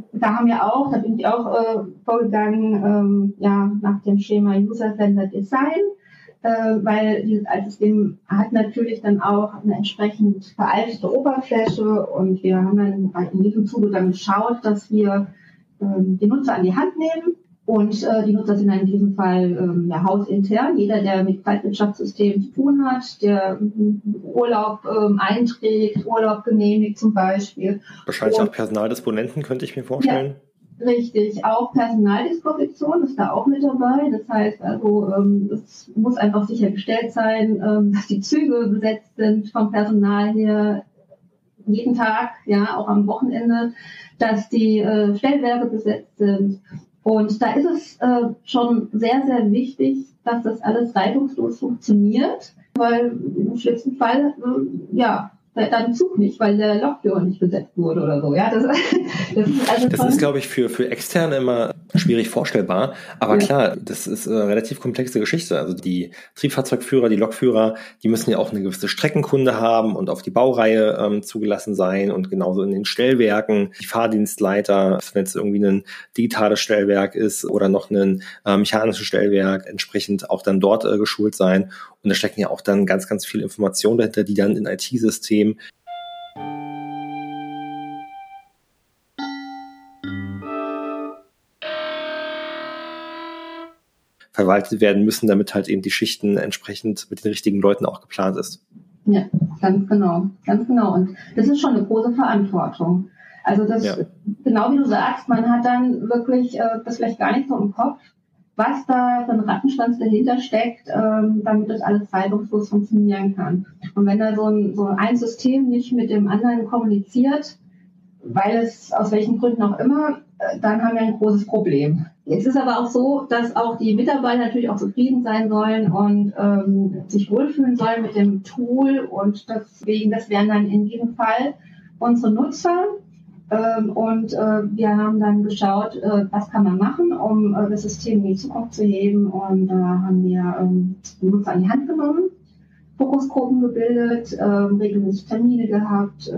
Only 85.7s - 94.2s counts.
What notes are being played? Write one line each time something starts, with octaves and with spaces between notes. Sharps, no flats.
F5
D3 G#4 G5
C#4 G5 A5
G2 C#4
D4 G4 A4 E5 D#6
E4 D#5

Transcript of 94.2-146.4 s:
verwaltet werden müssen, damit halt eben die Schichten entsprechend mit den richtigen Leuten auch geplant ist. Ja, ganz genau, ganz genau. Und das ist schon eine große Verantwortung. Also das, ja. genau wie du sagst, man hat dann wirklich äh, das vielleicht gar nicht so im Kopf, was da für ein Rattenschwanz dahinter steckt, ähm, damit das alles reibungslos funktionieren kann. Und wenn da so ein, so ein System nicht mit dem anderen kommuniziert, weil es aus welchen Gründen auch immer, dann haben wir ein großes Problem. Jetzt ist aber auch so, dass auch die Mitarbeiter natürlich auch zufrieden sein sollen und ähm, sich wohlfühlen sollen mit dem Tool und deswegen, das wären dann in diesem Fall unsere Nutzer. Ähm, und äh, wir haben dann geschaut, äh, was kann man machen, um äh, das System in die Zukunft zu heben und da haben wir ähm, die Nutzer an die Hand genommen Fokusgruppen gebildet, ähm, regelmäßig Termine gehabt.